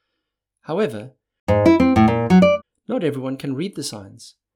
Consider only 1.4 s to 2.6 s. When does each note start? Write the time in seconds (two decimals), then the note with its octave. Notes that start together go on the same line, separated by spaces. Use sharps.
1.48 G#2
1.66 E4
1.80 C4
1.96 A2
2.08 A#2
2.30 F#3
2.42 D5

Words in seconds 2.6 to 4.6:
not everyone can read the signs,